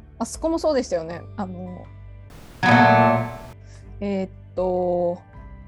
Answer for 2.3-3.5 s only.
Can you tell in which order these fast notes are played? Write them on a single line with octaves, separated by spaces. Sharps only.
F#3 B3 A#2 A3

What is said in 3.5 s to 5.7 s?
えーっと